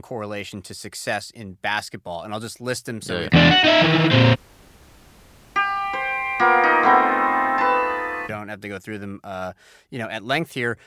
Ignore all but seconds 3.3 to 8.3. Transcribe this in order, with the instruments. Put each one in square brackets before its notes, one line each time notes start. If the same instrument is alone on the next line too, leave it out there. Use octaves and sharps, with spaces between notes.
[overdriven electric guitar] E2 D4
F#4
D#4 E5
D#3 E3
A#2 C4
[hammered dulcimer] G4
C5
A#3 B3 F4
D#4
A3 B3 C4
B4 A5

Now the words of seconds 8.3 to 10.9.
don't have to go through them, uh, you know, at length here.